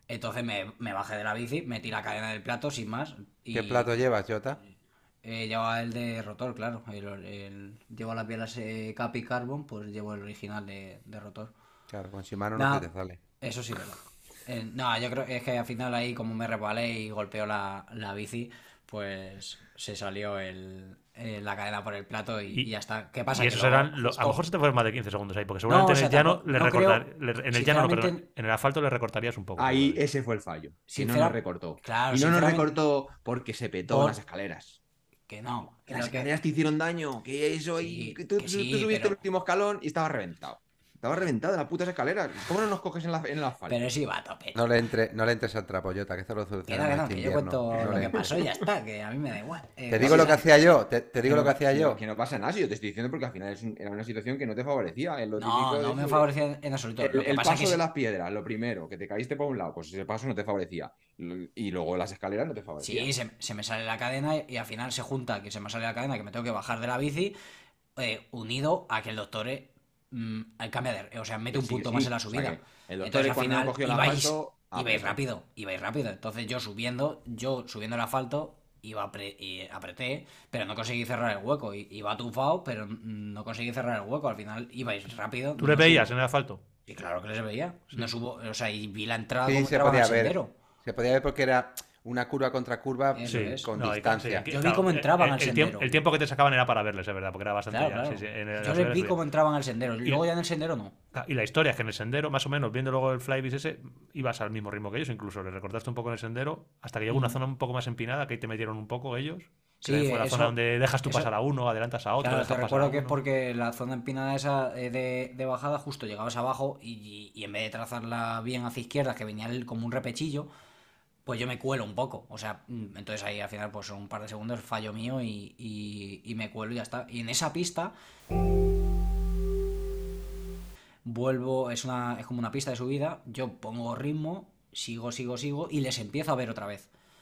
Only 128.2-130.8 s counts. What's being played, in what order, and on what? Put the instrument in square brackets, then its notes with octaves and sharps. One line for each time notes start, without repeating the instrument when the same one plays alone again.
[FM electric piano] G1 F3 G4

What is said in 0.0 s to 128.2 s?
Entonces me, me bajé de la bici, metí la cadena del plato sin más. Y, ¿Qué plato llevas, Jota? Eh, lleva el de rotor, claro. El, el- llevo las bielas eh, Capi Carbon, pues llevo el original de, de rotor. Claro, con Shimano Nah, no te sale. Eso sí, verdad. Eh, no, yo creo es que al final ahí como me resbalé y golpeó la, la bici, pues se salió el, eh, la cadena por el plato y, Y- y ya está. ¿Qué pasa? Y Que luego- eran. lo- a lo mejor se te fueron más de 15 segundos ahí, porque seguramente No, o sea, en el llano tampoco- le no recortar- creo- le- en el llano en asfalto le recortarías un poco. Ahí ese fue el fallo. Que no nos recortó. Claro, y no nos recortó porque se petó Por- las escaleras. Que no. Que las que- escaleras te hicieron daño. Que eso Sí, y que tú, que tú- sí, tú subiste pero- el último escalón y estaba reventado. Estaba reventado las putas escaleras. ¿Cómo no nos coges en, la, en el asfalto? Pero sí va a tope. No le, entre, no le entres al trapo, Jota, que esto lo que no, que no, este que yo cuento No lo que pasó y ya está, que a mí me da igual. Eh, Te digo lo que hacía yo, te, te digo lo que hacía no- yo. Que no pasa nada, si yo te estoy diciendo porque al final es un- era una situación que no te favorecía. Es lo No, no me favorecía en absoluto. El, Lo que el pasa paso que de las piedras, lo primero, que te caíste por un lado, pues ese paso no te favorecía. Y luego las escaleras no te favorecían. Sí, se, se me sale la cadena y al final se junta que se me sale la cadena, que me tengo que bajar de la bici, eh, unido a que el doctor eh, mm, cambia de. O sea, mete un Sí, punto sí, más en la o sea subida. que el doctor, Entonces, al final, cogió el ibais, asfalto, ah, ibais pues, rápido, ibais rápido. Entonces yo subiendo, yo subiendo el asfalto, iba apre- y apreté, pero no conseguí cerrar el hueco. Iba tufado, pero mm, no conseguí cerrar el hueco. Al final ibais rápido. ¿Tú le no veías subo. en el asfalto? Y claro que les veía. No subo, o sea, y vi la entrada Sí, como se podía ver. sendero. Se podía ver porque era una curva contra curva Sí, con No, y- distancia. sí, Yo vi cómo entraban el, al el sendero. tiempo, el tiempo que te sacaban era para verles, es verdad, porque era bastante Claro, ya, claro. sí, sí, en el- Yo les vi cómo entraban al sendero. Luego ya en el sendero no. Y la historia es que en el sendero, más o menos, viendo luego el flybis ese, ibas al mismo ritmo que ellos, incluso le recortaste un poco en el sendero, hasta que llegó una zona un poco más empinada, que ahí te metieron un poco ellos. que Sí, fue la eso- zona donde dejas tú eso- pasar a uno, adelantas a otro. Claro, te recuerdo a que es porque la zona empinada esa eh, de, de bajada justo llegabas abajo y, y en vez de trazarla bien hacia izquierda, que venía el- como un repechillo, pues yo me cuelo un poco. O sea, mm, entonces ahí al final pues son un par de segundos fallo mío y, y- y me cuelo y ya está. Y en esa pista